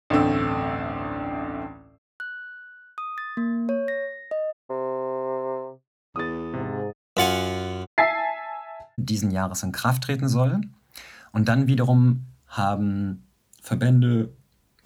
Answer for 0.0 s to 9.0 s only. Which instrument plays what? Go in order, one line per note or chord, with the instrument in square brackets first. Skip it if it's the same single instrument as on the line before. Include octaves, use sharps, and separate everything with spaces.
[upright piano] A1 D2 G2 A3 C4 E6
[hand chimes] F#6
D#6
A6
A#3
C#5
A#6
D#5
[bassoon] C3
[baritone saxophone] E2 [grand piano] D#6 A6
[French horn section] G#2 [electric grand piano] C3
[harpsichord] F#2 F4 F#5 G#5
[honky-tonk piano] E5 G#5 A5 A6 C7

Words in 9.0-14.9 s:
diesen Jahres in Kraft treten soll. Und dann wiederum haben Verbände,